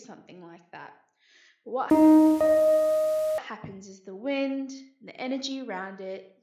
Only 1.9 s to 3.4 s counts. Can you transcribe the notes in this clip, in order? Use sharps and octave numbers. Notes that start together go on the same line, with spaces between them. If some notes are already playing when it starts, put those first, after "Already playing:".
D#4
D#5